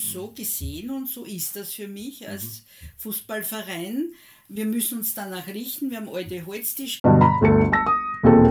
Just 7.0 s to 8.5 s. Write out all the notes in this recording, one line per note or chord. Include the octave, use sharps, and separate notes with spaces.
G2 B2 D3 F#3
A#5 B5
G1 D2 A4 C#7
A5 E6 A#6
D#6
E1 D#2 A#2 C4 A4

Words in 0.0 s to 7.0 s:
so mhm. gesehen und so ist das für mich als mhm. Fußballverein. Wir müssen uns danach richten. Wir haben alte Holztisch